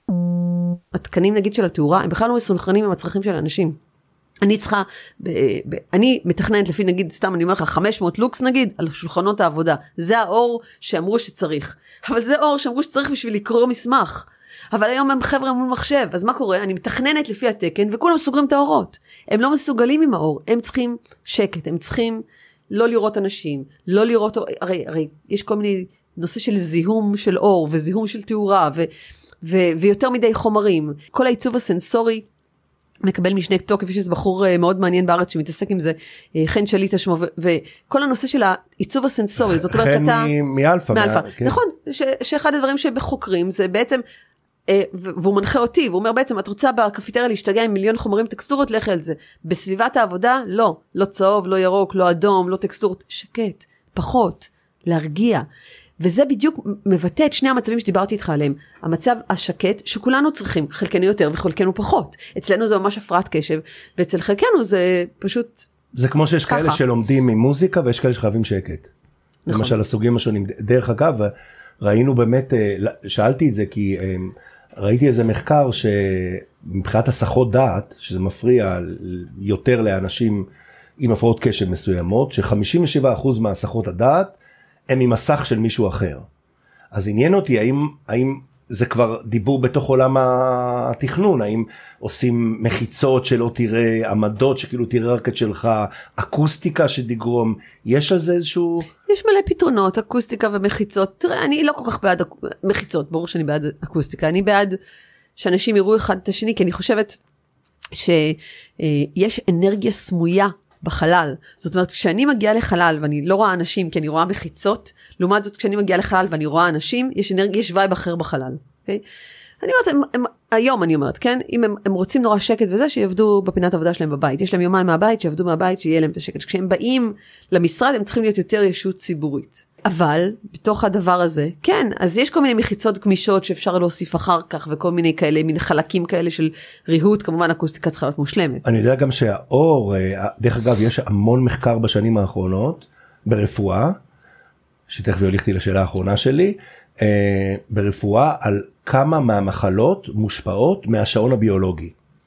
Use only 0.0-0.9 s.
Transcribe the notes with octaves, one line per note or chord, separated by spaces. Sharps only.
F3